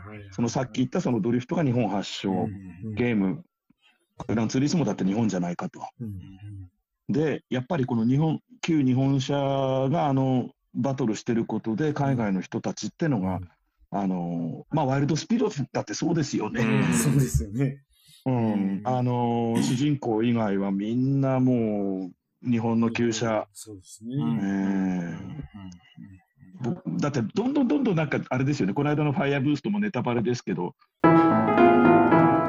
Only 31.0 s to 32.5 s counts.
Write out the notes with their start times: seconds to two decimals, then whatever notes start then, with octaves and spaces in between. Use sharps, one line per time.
31.04 E3 E4
31.31 A2
31.48 G#4
31.57 B3 F4
31.84 A1 F4
32.11 E3 E4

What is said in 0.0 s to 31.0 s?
そのさっき言ったそのドリフトが日本発祥、うんゲーム、グランツーリスモだって日本じゃないかと。うんで、やっぱりこの日本、旧日本車があの、バトルしてることで、海外の人たちってのが、あの、まあ、ワイルドスピードだってそうですよね。うんそうですよね。うん。あの、主人公以外はみんなもう、日本の旧車、そうですうんね。だって、どんどんどんどんなんか、あれですよね、この間のファイアブーストもネタバレですけど、